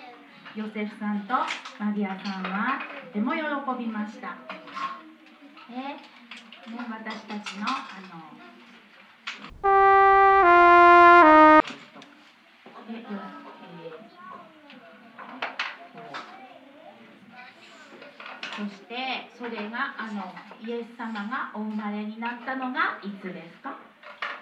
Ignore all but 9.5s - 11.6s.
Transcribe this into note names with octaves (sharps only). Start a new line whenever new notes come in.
G4
F4
D#4